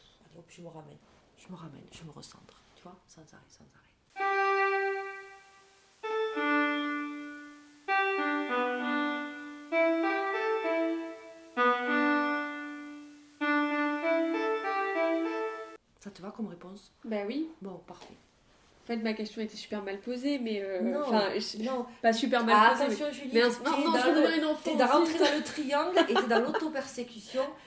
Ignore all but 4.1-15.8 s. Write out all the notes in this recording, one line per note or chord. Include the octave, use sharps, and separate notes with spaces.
G4
A4
D4
G4
D4
B3
D4
E4
G4
A4
E4
B3
D4
D4
D4
E4
A4
G4
E4
A4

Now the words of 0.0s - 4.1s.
allez hop, je me ramène, je me ramène, je me recentre, tu vois, sans arrêt, sans arrêt.